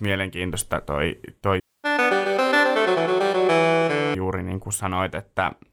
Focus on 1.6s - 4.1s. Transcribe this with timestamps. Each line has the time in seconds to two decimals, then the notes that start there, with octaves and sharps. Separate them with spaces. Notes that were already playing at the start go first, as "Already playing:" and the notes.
1.85 D4
1.98 B3
2.11 G3
2.25 G3
2.38 C4
2.53 D4
2.65 C4
2.76 A3
2.86 F#3
2.96 E3
3.07 F#3
3.20 G3
3.34 F#3
3.48 E3
3.89 D3